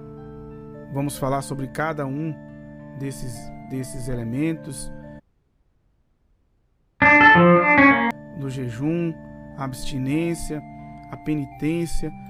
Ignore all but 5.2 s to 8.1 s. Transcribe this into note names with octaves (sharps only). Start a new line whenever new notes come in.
D4
A4
F3
D4
C#4
A#3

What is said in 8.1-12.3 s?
do jejum, a abstinência, a penitência,